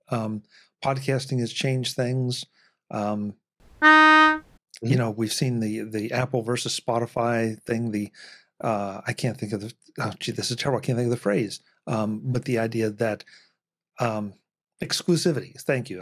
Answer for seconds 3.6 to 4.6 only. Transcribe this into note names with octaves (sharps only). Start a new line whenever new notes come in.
D#4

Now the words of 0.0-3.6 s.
Um, podcasting has changed things. Um.